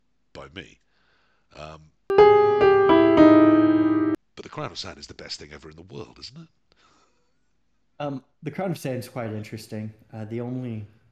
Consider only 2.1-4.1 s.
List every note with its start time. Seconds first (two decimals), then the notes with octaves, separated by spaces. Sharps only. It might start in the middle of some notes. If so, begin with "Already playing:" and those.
Already playing: G4
2.18 G#4
2.61 G4
2.89 E4
3.17 D#4